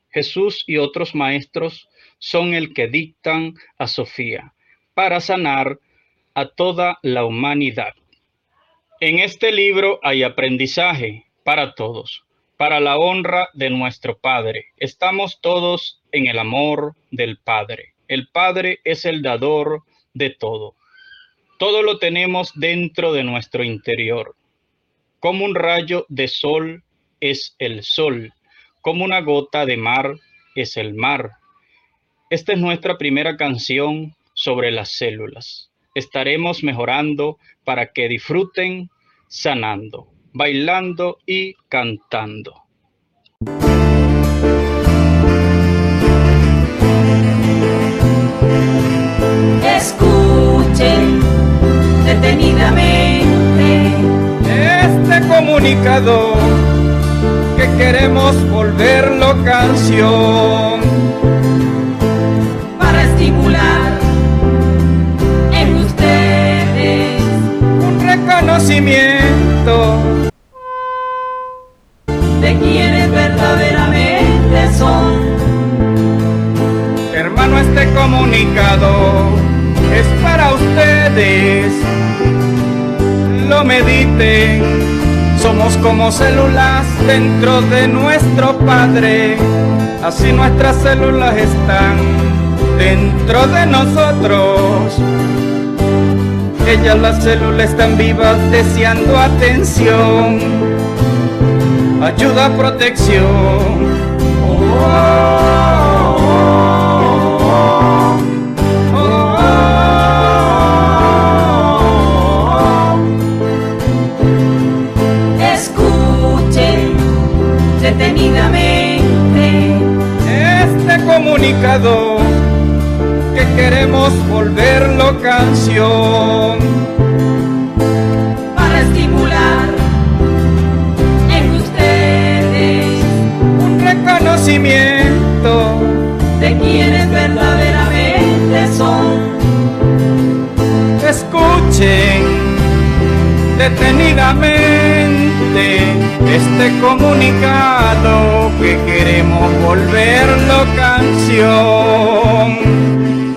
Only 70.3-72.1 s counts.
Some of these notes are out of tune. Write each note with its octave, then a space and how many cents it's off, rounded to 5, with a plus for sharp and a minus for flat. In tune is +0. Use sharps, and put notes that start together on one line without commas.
C5 -45